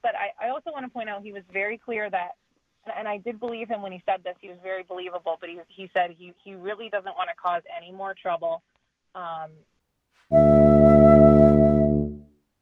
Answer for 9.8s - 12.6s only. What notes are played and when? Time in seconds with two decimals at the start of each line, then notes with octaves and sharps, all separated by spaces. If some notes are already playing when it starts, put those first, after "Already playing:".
10.32 D2 E5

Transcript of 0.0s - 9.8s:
But I, I also want to point out he was very clear that, and I did believe him when he said this. He was very believable, but he, he said he, he really doesn't want to cause any more trouble um,